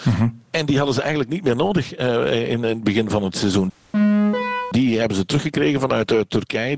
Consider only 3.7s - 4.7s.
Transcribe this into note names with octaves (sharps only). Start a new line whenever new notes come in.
G#3
B4